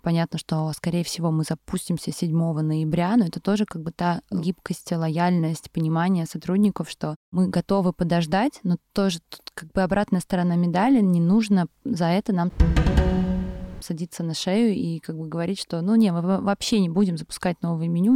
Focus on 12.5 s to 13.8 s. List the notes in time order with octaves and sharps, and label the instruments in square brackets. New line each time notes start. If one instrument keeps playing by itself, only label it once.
[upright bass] E3
E3
F#3
F#3